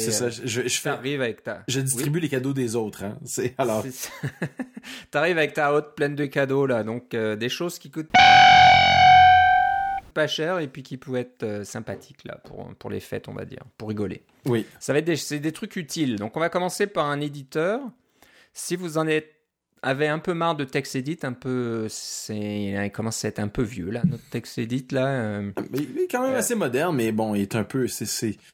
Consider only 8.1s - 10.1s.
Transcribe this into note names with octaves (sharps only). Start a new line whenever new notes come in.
F#5 G5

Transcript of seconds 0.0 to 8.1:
c'est ça. Je, je, fais. avec ta. Je distribue les cadeaux des autres. Hein. C'est alors. T'arrives avec ta hotte pleine de cadeaux là, donc euh, des choses qui coûtent